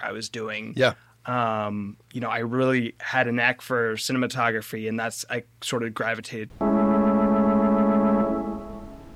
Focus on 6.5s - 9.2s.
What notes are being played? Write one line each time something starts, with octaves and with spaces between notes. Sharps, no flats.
G#3 A3 C#4 E4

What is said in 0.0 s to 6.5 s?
I was doing. Yeah. Um, you know, I really had a knack for cinematography, and that's I sort of gravitated